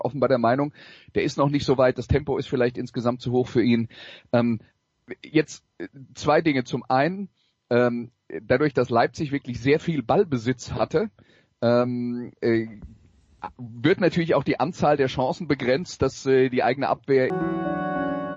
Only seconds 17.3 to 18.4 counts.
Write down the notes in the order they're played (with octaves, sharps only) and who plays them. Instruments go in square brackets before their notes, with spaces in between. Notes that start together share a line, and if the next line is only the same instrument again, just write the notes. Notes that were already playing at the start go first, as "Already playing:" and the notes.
Already playing: [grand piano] E3 F#3 [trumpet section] F#4 C#5 F#5
[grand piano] E4
D4
C#4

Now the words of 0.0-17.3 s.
offenbar der Meinung, der ist noch nicht so weit. Das Tempo ist vielleicht insgesamt zu hoch für ihn. Ähm, jetzt äh, zwei Dinge. Zum einen, ähm, dadurch, dass Leipzig wirklich sehr viel Ballbesitz hatte, ähm, äh, wird natürlich auch die Anzahl der Chancen begrenzt, dass äh, die eigene Abwehr